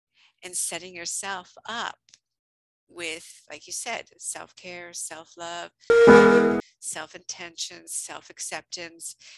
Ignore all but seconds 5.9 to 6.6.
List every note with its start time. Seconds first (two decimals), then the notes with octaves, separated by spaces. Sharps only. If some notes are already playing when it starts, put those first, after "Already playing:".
Already playing: A#4
6.07 E3 G#3 B3 E4